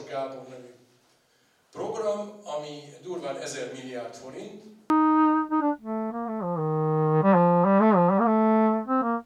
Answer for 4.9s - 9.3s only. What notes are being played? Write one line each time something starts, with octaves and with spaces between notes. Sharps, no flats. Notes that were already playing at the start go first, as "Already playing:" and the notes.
Already playing: D#4
D#4
D4
A3
A#3
A3
F3
D#3
G3
F3
G3
A3
F3
G3
A#3
A3
C4
A#3